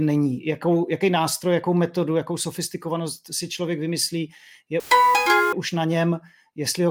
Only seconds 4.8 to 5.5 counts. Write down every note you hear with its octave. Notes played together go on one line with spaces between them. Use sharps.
B3 B5
G#5
F4 G#4